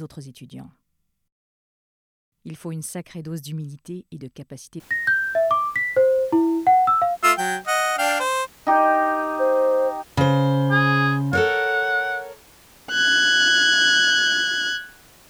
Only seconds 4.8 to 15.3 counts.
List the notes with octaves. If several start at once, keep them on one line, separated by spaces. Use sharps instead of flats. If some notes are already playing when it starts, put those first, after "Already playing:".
A#6
G6
E5
D6
B6
C5
E4
F#5
E6
F5
A3 F4 E6
F#3 G5
D#5 F#5
D4 F5 G5
C5
D#4 G4
C5
C#3 C5
G#4
A4 A#4 C#5 F#5
F#6 G#6